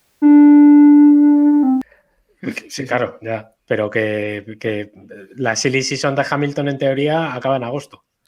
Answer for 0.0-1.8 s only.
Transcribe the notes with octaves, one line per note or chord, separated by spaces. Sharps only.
D4
D4
C4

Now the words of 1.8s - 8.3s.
Sí, claro, ya. Pero que, la silly season de Hamilton en teoría acaba en agosto.